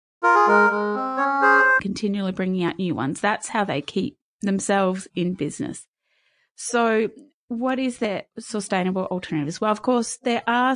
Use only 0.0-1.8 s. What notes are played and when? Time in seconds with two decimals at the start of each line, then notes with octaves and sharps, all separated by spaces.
0.23 F4 A#4
0.35 G#4
0.47 G#3 A#4
0.70 G#3
0.95 C4
1.17 C#4 C#5
1.42 G#4 C5